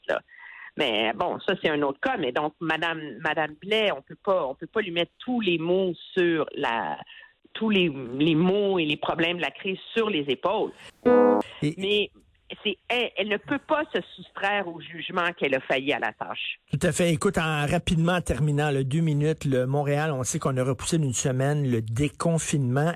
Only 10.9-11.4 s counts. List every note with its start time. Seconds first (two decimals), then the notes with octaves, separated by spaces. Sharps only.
11.06 G#2 B3